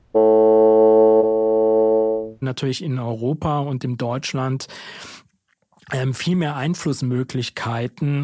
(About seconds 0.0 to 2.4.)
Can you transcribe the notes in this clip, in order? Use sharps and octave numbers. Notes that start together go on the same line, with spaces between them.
A2
A2